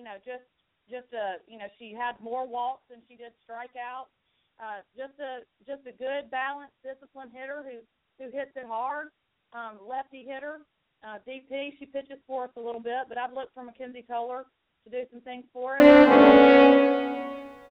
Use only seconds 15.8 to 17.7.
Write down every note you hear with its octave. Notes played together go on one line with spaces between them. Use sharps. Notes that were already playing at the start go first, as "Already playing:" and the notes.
Already playing: C4 D4
G2 D3 F3 A3 B3 C#4